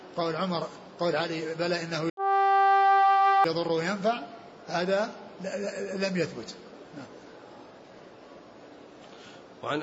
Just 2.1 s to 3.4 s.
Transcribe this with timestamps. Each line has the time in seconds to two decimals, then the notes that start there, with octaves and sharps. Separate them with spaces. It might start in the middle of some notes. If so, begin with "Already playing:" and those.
2.20 G4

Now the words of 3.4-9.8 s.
يضر وينفع. هذا لم يثبت. وعن